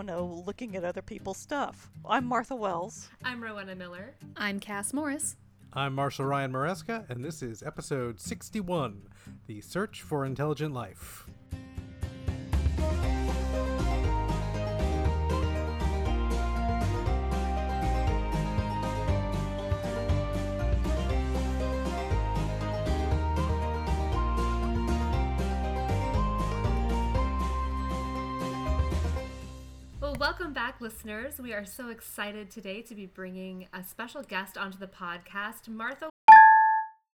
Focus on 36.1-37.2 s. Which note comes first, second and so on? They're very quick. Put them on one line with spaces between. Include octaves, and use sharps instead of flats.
A5 A6 G#6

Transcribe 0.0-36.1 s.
know, looking at other people's stuff. I'm Martha Wells. I'm Rowenna Miller. I'm Cass Morris. I'm Marshall Ryan Maresca, and this is episode 61 The Search for Intelligent Life. Welcome back, listeners. We are so excited today to be bringing a special guest onto the podcast, Martha